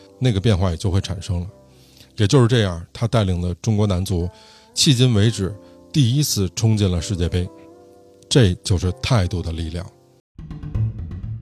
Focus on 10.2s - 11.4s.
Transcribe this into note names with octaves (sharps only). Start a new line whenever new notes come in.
E3
D3
D3
A2
E2
F#2
A2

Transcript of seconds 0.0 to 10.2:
那个变化也就会产生了。也就是这样，他带领的中国男足，迄今为止第一次冲进了世界杯，这就是态度的力量。